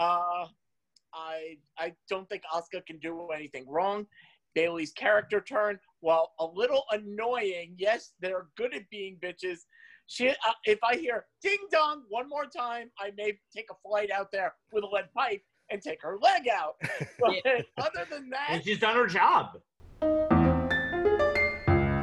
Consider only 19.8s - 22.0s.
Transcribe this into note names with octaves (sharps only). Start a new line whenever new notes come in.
D#4
E2
C4
A6
F4
G#4
D5
C7
C#2